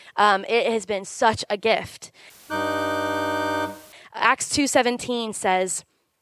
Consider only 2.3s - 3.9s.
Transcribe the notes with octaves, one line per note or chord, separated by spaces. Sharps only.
G2 D#4 D6 F#6 G6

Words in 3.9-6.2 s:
Acts 2:17 says,